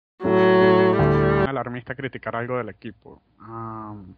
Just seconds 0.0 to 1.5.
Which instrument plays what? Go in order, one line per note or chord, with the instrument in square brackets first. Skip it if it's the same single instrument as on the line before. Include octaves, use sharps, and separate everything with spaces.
[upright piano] A2 [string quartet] F#3
[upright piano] A2
[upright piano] D2 [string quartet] G3